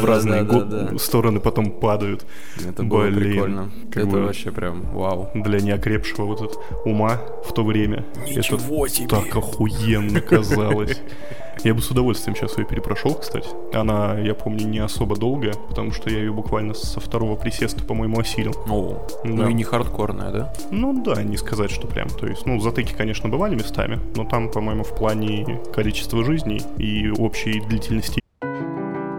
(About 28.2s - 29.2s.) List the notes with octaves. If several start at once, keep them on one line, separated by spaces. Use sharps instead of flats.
C#3 B4
E3
G3
G3